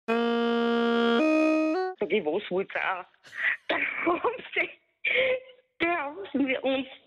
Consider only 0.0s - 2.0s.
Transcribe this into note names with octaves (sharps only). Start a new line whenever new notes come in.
A#3
D#4
F#4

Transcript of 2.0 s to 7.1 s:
Sag ich, was wollt ihr auch? Dann haben sie, da haben sie uns